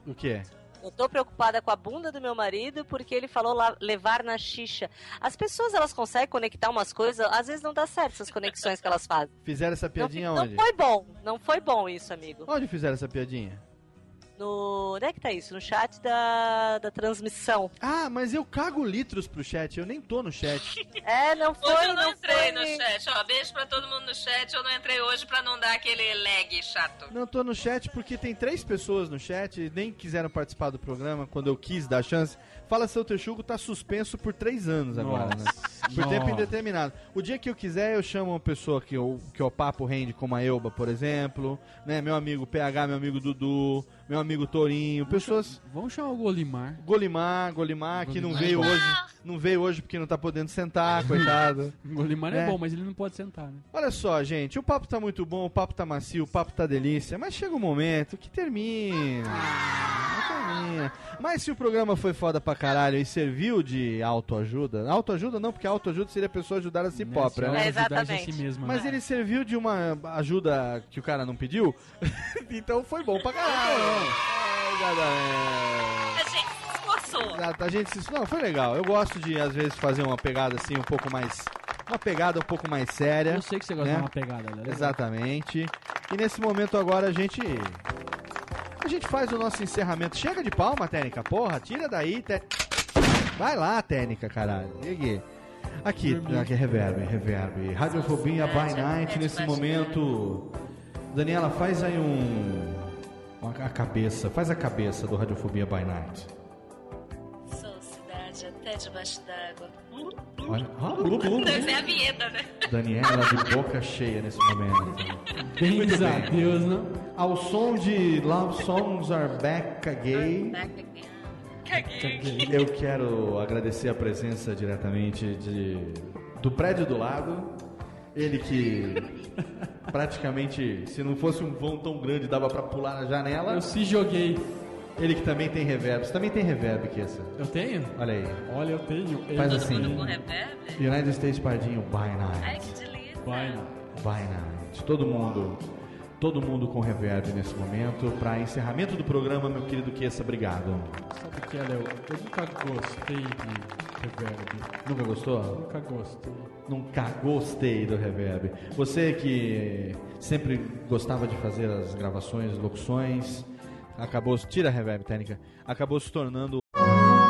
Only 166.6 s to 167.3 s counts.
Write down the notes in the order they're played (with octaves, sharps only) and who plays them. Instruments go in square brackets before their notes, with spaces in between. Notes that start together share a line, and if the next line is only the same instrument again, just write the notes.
[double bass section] G#2 F#3 B3 [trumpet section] C#5